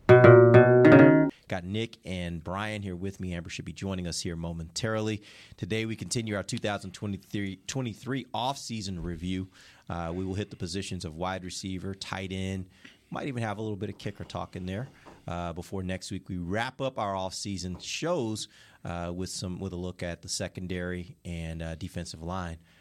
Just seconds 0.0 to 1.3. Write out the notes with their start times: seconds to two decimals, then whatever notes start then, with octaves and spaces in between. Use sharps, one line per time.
0.09 B2
0.24 A#2
0.54 B2
0.85 D#3
0.92 C#3
0.99 D#3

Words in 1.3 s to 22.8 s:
Got Nick and Brian here with me. Amber should be joining us here momentarily. Today, we continue our 2023 23 offseason review. Uh, we will hit the positions of wide receiver, tight end, might even have a little bit of kicker talk in there. Uh, before next week, we wrap up our off-season shows uh, with some with a look at the secondary and uh, defensive line